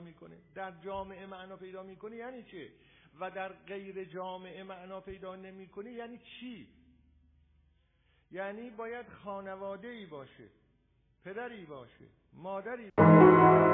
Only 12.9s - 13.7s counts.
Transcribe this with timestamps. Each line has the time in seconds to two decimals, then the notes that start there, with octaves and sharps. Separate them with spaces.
12.98 G#2 E3
13.20 F#4
13.41 E4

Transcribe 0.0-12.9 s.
می‌کنه. در جامعه معنا پیدا می‌کنه یعنی چه و در غیر جامعه معنا پیدا نمی‌کنه یعنی چی؟ یعنی باید خانواده ای باشه پدری باشه مادری